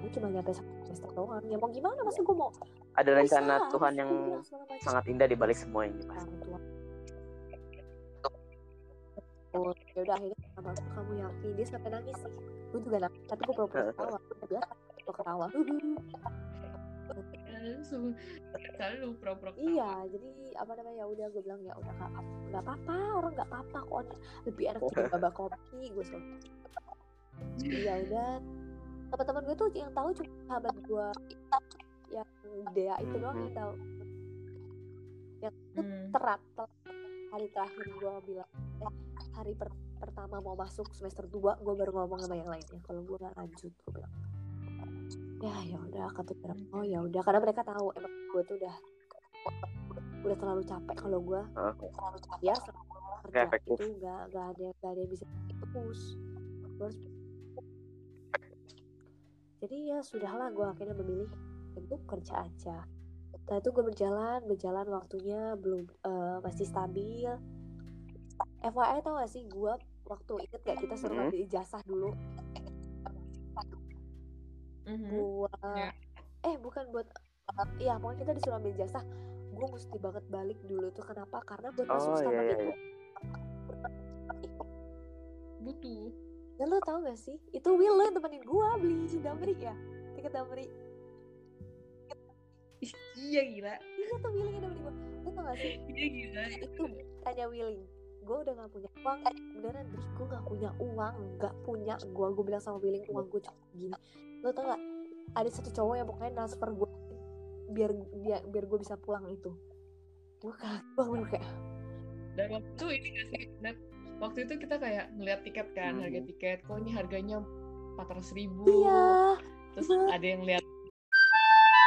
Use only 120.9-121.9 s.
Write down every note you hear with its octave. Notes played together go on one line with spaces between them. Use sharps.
G6
A5
B5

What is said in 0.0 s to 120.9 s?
Gue cuma nyampe satu semester doang. Ya mau gimana? Masa gue mau Ada rencana bisa, Tuhan yang kuliah sangat indah di balik semua ini pasti. oh ya udah akhirnya sama aku kamu yakin dia sampai nangis sih. Gue juga nangis tapi gue pura-pura ketawa. Udah biasa gue ketawa langsung selalu pura-pura ketawa. iya jadi apa namanya ya udah gue bilang ya udah nggak apa nggak apa-apa orang nggak apa-apa kok lebih enak juga babak kopi gue selalu iya udah teman-teman gue tuh yang tahu cuma sahabat gue yang Dea itu doang yang tahu yang itu Hmm. terat telat. hari terakhir gue bilang eh, hari per- pertama mau masuk semester 2 gue baru ngomong sama yang lainnya kalau gue nggak lanjut gue bilang ya ya udah kata mereka oh ya udah karena mereka tahu emang gue tuh udah udah terlalu capek kalau gue Heeh. terlalu capek ya selama kerja Nggak efektif. itu nggak nggak ada nggak ada yang bisa terus gue harus jadi ya sudahlah gue akhirnya memilih untuk kerja aja setelah itu gue berjalan berjalan waktunya belum eh, masih stabil FYI tau gak sih gue waktu inget gak kita suruh Mhm. ngambil ijazah dulu Mhm. gua Ya. eh bukan buat Iya pokoknya kita disuruh ambil jasa. Gue mesti banget balik dulu tuh. Kenapa? Karena buat masuk Oh, iya, Starbucks iya, itu butuh. Dan lo tau gak sih? Itu Will lo yang temenin gue beli damri ya? Tiket damri. Ih, iya gila. Iya tuh Willing yang nemenin gue lo tau gak sih? Iya gila itu tanya Willing. Gue udah gak punya uang. Beneran Dri gue gak punya uang. Gak punya. Gue gue bilang sama Willing uang gue cuma gini lo tau gak ada satu cowok yang pokoknya transfer gue biar biar biar gue bisa pulang itu. Gue kaget banget kayak dan waktu itu ini gak sih? Nat? waktu itu kita kayak ngeliat tiket kan Hmm. harga tiket. Kok ini harganya empat ratus ribu? Iya terus bener. ada yang lihat